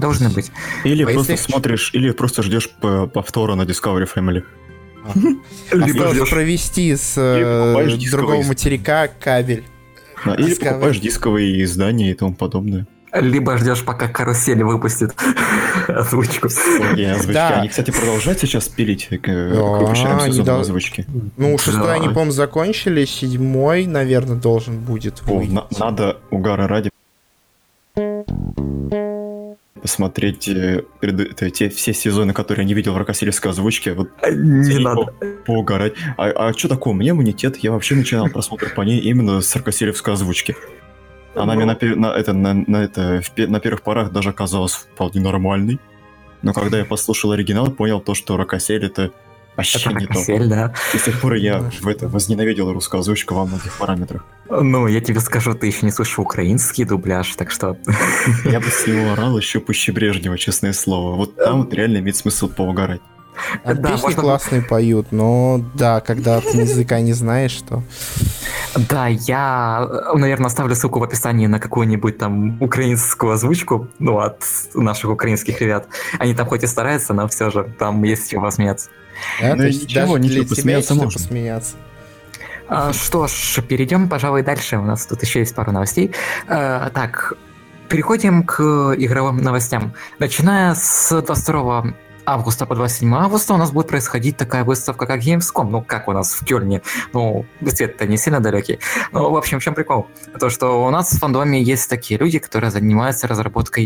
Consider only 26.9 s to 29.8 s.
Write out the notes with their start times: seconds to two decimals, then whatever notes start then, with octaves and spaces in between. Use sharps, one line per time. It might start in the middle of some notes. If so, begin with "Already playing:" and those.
27.97 G#3
28.28 F1
28.58 C#2
28.92 G#3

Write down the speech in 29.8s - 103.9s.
посмотреть э, те, все сезоны, которые я не видел в ракосельской озвучке. Вот, не надо. Поугарать. А, а что такое? Меня иммунитет. Я вообще начинал просмотр по ней именно с ракосельевской озвучки. Она мне на, на, это, на, на, это, на первых порах даже казалась вполне нормальной. Но когда я послушал оригинал, понял то, что Рокосель это вообще это не Рокосель, то. да. И с тех пор я в это возненавидел русскую озвучку во многих параметрах. Ну, я тебе скажу, ты еще не слышал украинский дубляж, так что... Я бы с него орал еще пуще Брежнева, честное слово. Вот там вот реально имеет смысл поугарать. А да, песни можно... классные поют, но да, когда ты языка не знаешь, то... Да, я, наверное, оставлю ссылку в описании на какую-нибудь там украинскую озвучку, ну, от наших украинских ребят. Они там хоть и стараются, но все же там есть чем посмеяться. Да, ну, ничего, ничего, посмеяться можно. Посмеяться. А, что ж, перейдем, пожалуй, дальше. У нас тут еще есть пару новостей. А, так, переходим к игровым новостям. Начиная с 22 августа по 27 августа у нас будет происходить такая выставка, как Gamescom. Ну, как у нас в Кёльне. Ну, свет-то не сильно далекий. Ну, в общем, в чем прикол? То, что у нас в фандоме есть такие люди, которые занимаются разработкой